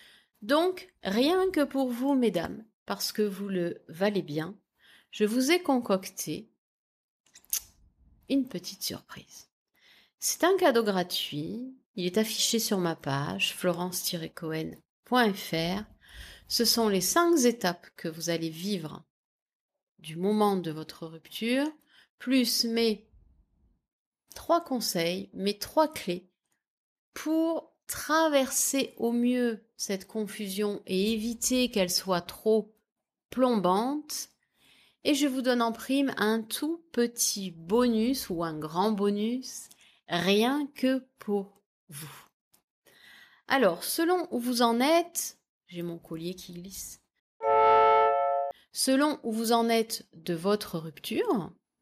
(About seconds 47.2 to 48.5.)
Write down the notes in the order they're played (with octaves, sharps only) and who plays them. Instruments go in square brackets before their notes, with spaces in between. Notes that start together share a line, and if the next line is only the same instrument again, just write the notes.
[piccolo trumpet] A4 [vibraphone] C#5 F5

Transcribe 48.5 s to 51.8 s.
selon où vous en êtes de votre rupture,